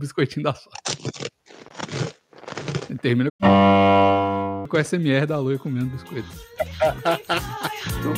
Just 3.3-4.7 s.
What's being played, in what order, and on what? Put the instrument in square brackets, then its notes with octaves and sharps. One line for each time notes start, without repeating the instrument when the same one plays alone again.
[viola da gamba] G2 [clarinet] G3